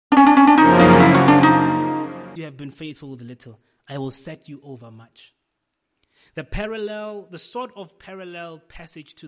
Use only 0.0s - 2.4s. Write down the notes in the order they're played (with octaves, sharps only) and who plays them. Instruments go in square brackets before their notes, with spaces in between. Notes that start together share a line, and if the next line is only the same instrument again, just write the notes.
[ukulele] D4
C#4
D4
C#4
D4
[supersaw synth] F#2 C#3 F3 A#3 [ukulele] D#4
[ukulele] D#4
E4
F#4
D4
D#4